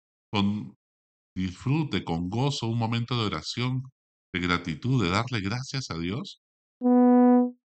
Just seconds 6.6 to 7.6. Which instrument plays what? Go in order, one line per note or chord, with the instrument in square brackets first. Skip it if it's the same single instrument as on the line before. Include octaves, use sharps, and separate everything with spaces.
[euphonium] B3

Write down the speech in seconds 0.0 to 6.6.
con disfrute, con gozo, un momento de oración, de gratitud, de darle gracias a Dios,